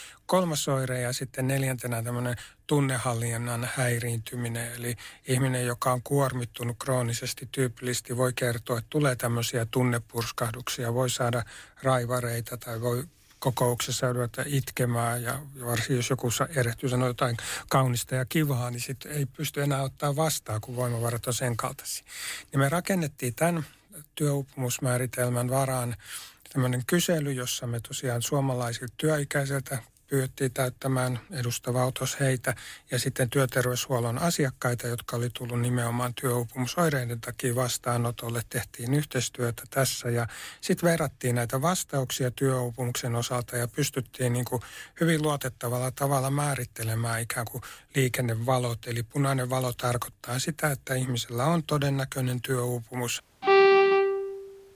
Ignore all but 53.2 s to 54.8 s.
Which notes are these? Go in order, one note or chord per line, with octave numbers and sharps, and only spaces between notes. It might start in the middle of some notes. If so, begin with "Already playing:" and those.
G4